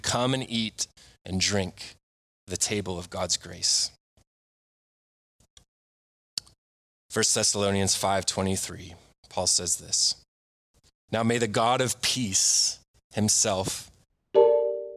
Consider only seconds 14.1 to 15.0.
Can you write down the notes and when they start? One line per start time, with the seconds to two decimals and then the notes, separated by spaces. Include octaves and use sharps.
14.35 G4 A4 A#4 D5 A5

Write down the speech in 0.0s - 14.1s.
come and eat and drink the table of God's grace. 1 Thessalonians 5:23 Paul says this. Now may the God of peace himself